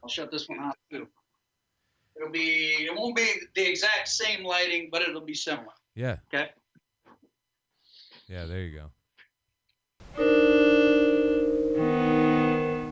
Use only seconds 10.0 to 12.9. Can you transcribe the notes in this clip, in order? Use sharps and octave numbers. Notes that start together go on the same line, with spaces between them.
D4 D#4 A#4 C5
D#3 B3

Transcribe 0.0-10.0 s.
I'll shut this one off too. It'll be it won't be the exact same lighting, but it'll be similar. Yeah. Okay. Yeah, there you go.